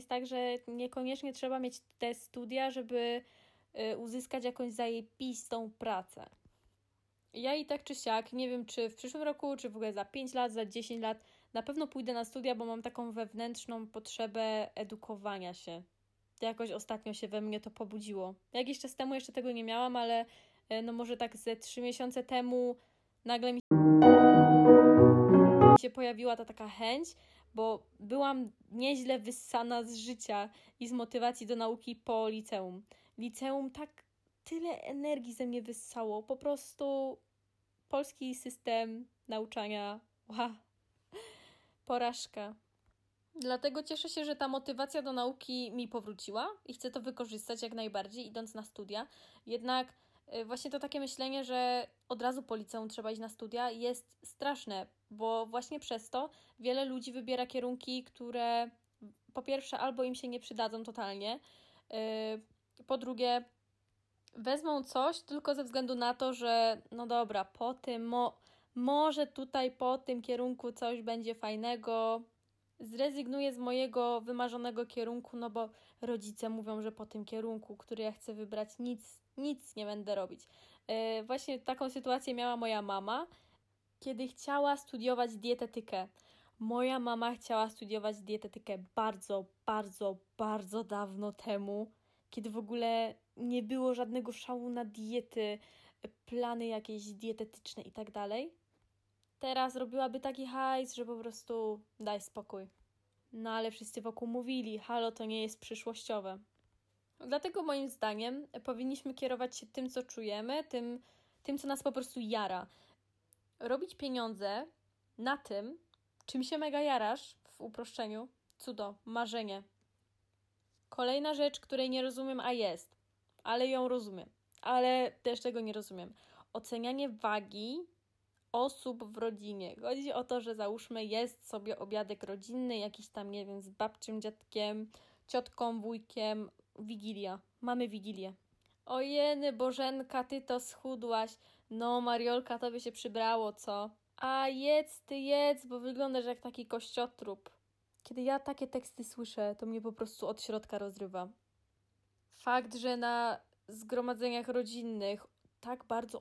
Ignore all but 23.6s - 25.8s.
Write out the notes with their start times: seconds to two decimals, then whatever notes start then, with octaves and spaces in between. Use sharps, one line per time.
23.71 D#3
24.02 B3 D#4 F#5
24.34 D#3
24.65 B3 D#4
24.97 B2
25.28 F#3
25.34 C#4
25.61 B2 G#4